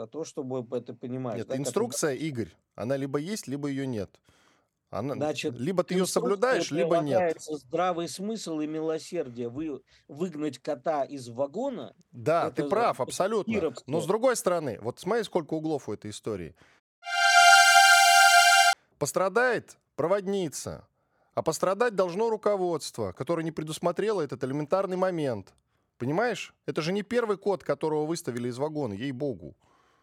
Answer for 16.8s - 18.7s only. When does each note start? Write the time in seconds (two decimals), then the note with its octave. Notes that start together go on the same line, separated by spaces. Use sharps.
17.02 F5 G5 F6 G6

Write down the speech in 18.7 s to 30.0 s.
Пострадает проводница, а пострадать должно руководство, которое не предусмотрело этот элементарный момент. Понимаешь? Это же не первый кот, которого выставили из вагона, ей-богу.